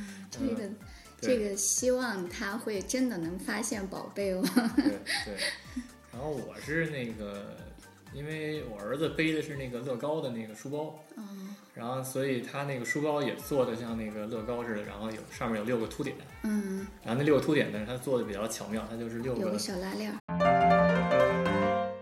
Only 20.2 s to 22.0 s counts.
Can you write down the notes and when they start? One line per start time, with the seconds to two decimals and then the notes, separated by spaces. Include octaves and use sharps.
20.28 F2
20.40 D5
20.45 C3 F5
20.61 F2 F5
20.70 D5
20.78 F2
20.89 A#4
20.95 A#3 C5
21.11 C3 D5
21.20 C5
21.29 F2
21.45 G2 C5
21.62 A#3